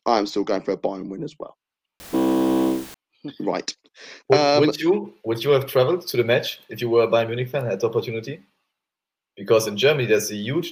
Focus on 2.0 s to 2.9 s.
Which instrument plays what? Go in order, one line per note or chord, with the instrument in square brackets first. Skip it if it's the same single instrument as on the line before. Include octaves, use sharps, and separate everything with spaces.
[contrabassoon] C2